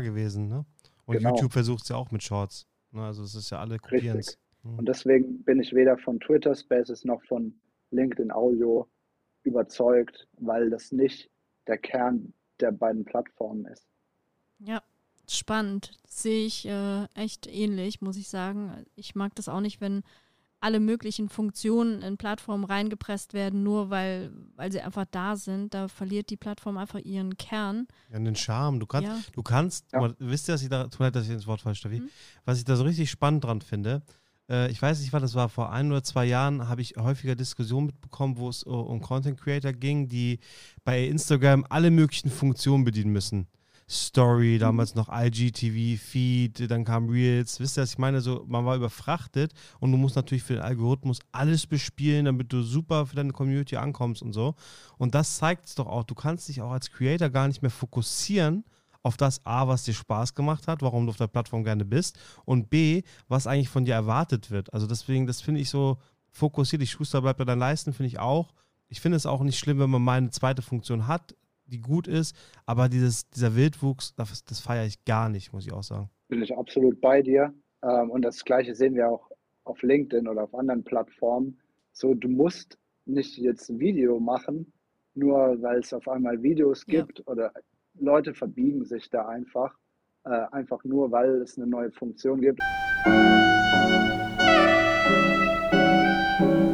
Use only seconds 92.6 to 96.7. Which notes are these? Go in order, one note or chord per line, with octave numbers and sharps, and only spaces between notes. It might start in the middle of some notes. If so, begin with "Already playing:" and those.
Already playing: G5
A2 F#3 C#4 E4 F#5
A2 F#3 C#4 E4
A2 F#3 C#4 E4 F#5
E5
D5
E5
E3 G3 C#4
E3 G3 C#4 F#5
G5
E3 G3 C#4